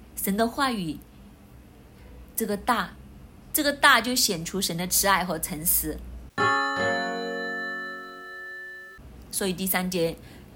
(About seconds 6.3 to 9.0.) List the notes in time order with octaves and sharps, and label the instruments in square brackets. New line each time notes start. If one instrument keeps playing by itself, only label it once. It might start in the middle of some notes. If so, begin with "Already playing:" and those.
[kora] C#4 G#4 [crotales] E6 A6
[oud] F#3 A#3 [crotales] A6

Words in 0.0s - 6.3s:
神的话语，这个大，这个大就显出神的慈爱和诚实。